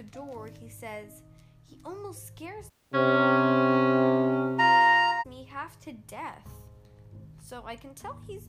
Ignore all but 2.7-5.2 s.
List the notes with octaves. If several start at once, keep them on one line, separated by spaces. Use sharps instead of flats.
C3 C#4
F4 A#5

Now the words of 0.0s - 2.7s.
door, he says, he almost scares